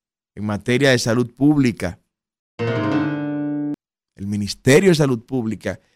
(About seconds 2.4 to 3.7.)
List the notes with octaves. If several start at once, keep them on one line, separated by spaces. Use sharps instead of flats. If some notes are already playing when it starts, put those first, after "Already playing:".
A#2
C3
G#2
C#3
D3